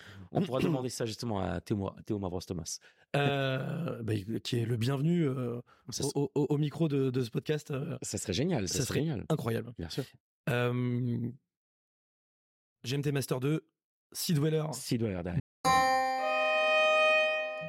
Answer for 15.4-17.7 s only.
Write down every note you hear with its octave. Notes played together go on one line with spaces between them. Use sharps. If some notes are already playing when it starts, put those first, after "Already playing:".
C4
D#5